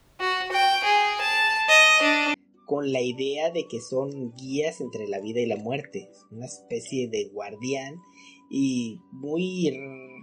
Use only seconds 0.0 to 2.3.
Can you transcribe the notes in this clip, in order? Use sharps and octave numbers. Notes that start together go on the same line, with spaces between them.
F#4
G5
G#4
A5
D#5
D4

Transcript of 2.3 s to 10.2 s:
con la idea de que son guías entre la vida y la muerte, Es una especie de guardián y muy